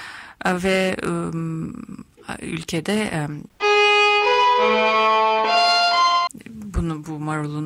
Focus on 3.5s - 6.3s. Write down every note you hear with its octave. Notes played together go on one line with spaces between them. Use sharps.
G#4
B4
A3
F5
C6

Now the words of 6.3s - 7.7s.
bunu bu marulun